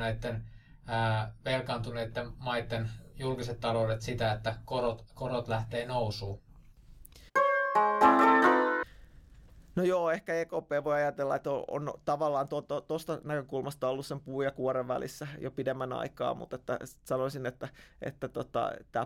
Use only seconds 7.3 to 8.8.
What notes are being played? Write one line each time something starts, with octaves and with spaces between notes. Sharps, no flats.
C5 C#5
G#3
G#3 C4 E4 D5
A4 D5 E5
D#4 F4 B4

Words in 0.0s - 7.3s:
näiden velkaantuneiden maiden julkiset taloudet sitä, että korot, korot lähtee nousuun.